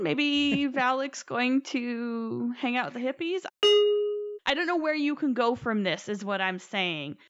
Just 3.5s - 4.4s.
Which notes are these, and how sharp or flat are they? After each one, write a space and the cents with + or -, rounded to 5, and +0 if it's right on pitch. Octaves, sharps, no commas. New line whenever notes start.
G#4 +0